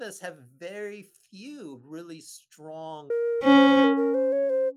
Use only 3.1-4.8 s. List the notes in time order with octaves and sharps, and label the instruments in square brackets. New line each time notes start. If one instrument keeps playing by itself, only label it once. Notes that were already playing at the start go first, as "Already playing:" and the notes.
Already playing: [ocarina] A#4
[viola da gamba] C#4 [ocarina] C5
[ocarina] C5
C5
A#4
A#4
C5
C#5
C5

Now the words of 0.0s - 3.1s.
us have very few really strong